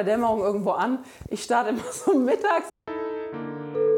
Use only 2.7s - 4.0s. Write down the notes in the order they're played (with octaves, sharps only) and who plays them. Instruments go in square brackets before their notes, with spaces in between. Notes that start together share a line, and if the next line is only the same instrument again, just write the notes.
[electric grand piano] D#4 E4 A4
D3 A#3
[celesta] A4 B4